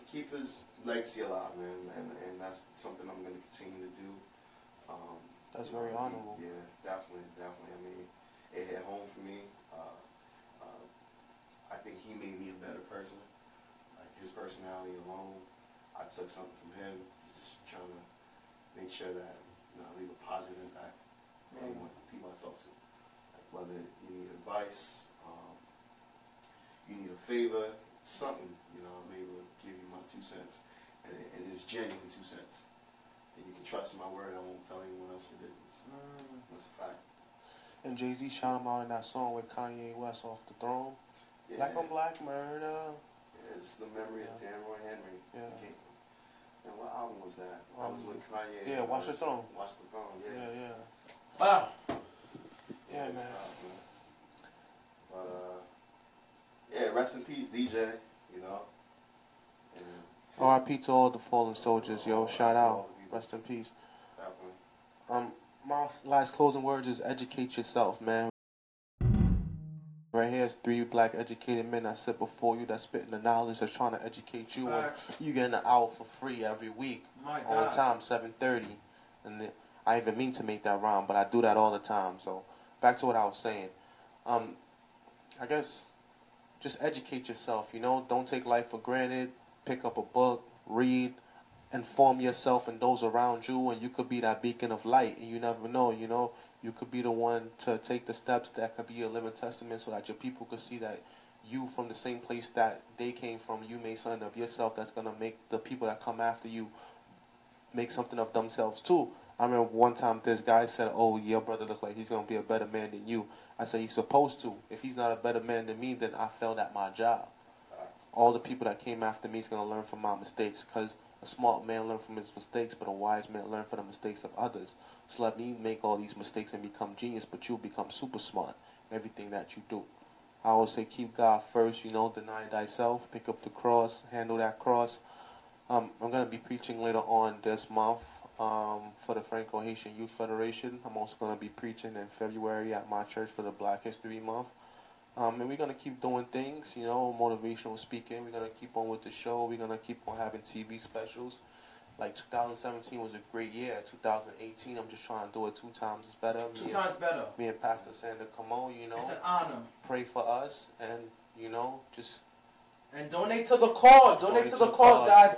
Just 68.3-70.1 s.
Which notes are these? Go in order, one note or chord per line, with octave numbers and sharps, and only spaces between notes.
B2
G#3
F3
F#2
D#3